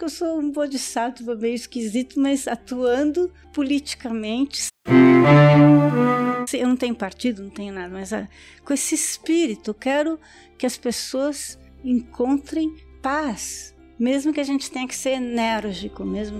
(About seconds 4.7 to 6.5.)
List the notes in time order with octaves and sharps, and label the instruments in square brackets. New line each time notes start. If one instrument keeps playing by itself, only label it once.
[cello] C3 [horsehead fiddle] F4
[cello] D3 [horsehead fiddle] D4
[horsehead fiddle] B3